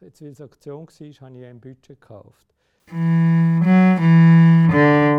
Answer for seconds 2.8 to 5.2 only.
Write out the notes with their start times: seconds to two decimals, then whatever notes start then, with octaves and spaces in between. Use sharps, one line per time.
2.93 E3
3.65 F#3
4.01 E3
4.72 D3